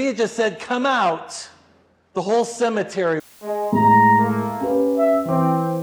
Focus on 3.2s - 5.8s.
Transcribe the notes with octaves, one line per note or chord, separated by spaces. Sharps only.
G#3
A2 G#3 A#5
A3 A#3
C#4 G4 B4
E5
E3 C4 D6